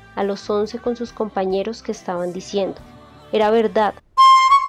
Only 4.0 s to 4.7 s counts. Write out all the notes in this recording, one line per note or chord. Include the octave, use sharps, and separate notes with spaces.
C6
C#6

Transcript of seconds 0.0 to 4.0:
a los once con sus compañeros que estaban diciendo, era verdad,